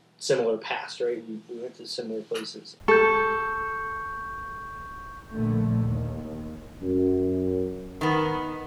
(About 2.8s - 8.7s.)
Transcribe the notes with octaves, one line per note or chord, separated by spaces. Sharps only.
A4 C#6 G6
A#1 D3 A3
D#2
F#2
D#3 B3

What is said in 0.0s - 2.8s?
similar past, right? We, we went to similar places.